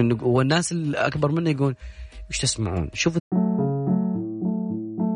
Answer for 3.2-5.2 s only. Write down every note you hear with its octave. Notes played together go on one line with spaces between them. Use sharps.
F#3 A3
C#3
F#3 A3
A2
F#3 A3
A2
F#3 A3